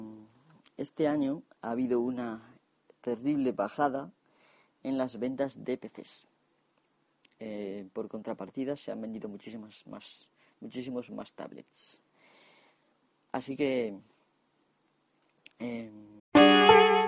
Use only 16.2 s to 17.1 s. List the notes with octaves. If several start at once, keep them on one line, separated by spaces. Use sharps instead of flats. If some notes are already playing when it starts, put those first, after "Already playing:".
G3 D4 F#4 G#4
A4